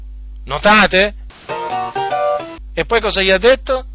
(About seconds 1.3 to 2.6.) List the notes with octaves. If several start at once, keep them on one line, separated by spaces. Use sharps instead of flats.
F3 A4 A#4 D#5
A#2 F#4 A#5
G4 A#4
B4 D5 F5 F#5
E4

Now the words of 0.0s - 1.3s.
Notate?